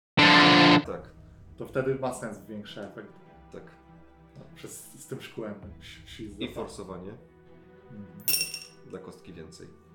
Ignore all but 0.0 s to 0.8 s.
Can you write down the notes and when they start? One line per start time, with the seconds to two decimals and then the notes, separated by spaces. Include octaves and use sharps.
0.19 D3 F3